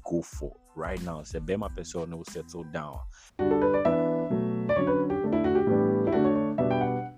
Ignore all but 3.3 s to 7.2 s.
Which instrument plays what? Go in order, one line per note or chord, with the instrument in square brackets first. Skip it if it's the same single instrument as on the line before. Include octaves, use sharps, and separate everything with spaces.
[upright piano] D3 G3 D4 F#4
A4
B4
D5
E3 B3 D4 E5
B2 F#3 A3
D5
D3 F#3 C#4 C#5
B4
G4
D3 A3 D4
E4
F#4
G4
A2 E3 G3 B3 D4
E4
D3 A3 D4 F#4
C#5
C#5
B2 G3 B3 D4 E5
G5
F#5